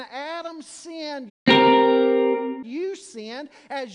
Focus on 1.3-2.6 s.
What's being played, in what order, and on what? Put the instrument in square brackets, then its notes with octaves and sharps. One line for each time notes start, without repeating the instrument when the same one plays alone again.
[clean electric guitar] C4 G4 A#4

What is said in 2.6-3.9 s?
you sinned. As